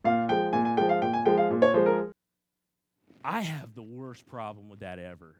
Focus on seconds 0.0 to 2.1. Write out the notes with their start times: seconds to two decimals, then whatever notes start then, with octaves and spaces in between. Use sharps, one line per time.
0.04 A#2 F5
0.29 F3 G#3 G5
0.53 A#2 G#5
0.65 G#5
0.77 F3 G#3 G5
0.89 F5
1.02 A#2 G5
1.13 G#5
1.26 F3 G#3 G5
1.37 F5
1.50 A#2
1.62 C#5
1.74 F3 G#3 C5
1.86 A#4